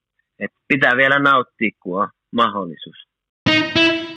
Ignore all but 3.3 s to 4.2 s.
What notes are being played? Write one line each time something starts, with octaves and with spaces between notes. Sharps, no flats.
D#4
E4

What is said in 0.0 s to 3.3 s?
että pitää vielä nauttia, kun on mahdollisuus.